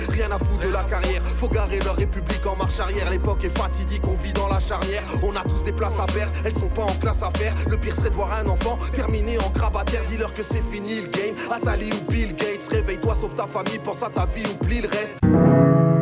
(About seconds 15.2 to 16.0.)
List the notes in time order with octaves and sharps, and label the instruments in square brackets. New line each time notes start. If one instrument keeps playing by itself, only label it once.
[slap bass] G#2 F#3 B3 [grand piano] D#3
[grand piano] C#3 E3
C#3 E3